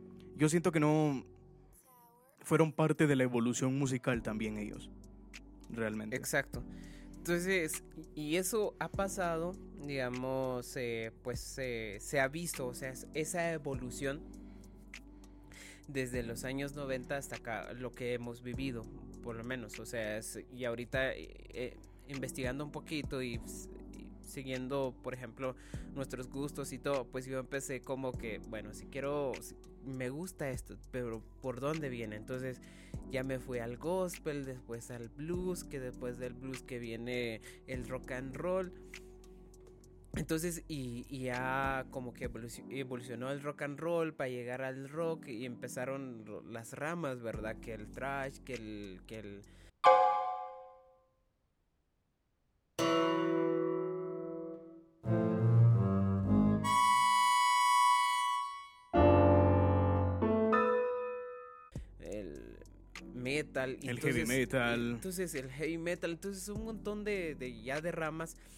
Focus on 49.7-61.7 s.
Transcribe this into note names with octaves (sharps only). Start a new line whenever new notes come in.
C5 F#5 G#5 C6 D6
E3 F#3
A2 F3
A#2
G2
G#1 G#3
B5 C#6
F#1 D4 F4
A3
B4 D#6 E6 A6